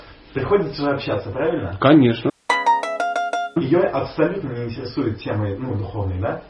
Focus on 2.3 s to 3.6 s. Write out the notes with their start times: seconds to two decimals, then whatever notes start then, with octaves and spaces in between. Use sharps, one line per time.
2.49 C#3 F3 G#3 B3 B5
2.66 A#5
2.83 E5
3.00 F5
3.16 F5
3.33 F5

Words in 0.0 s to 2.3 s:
приходится же общаться, правильно? Конечно.